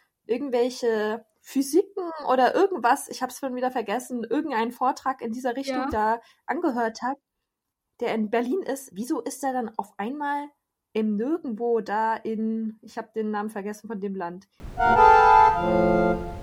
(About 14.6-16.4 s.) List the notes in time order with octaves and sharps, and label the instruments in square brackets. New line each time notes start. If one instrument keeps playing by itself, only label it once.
[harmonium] D2 G2 A#2 A#4 F5 F#5
G#4 A4 B4 F5 G5 A5
A2 F3 F5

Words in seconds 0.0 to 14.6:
irgendwelche Physiken oder irgendwas, ich habe es schon wieder vergessen, irgendeinen Vortrag in dieser Richtung ja. da angehört hat, der in Berlin ist, wieso ist er dann auf einmal im Nirgendwo da in, ich habe den Namen vergessen von dem Land.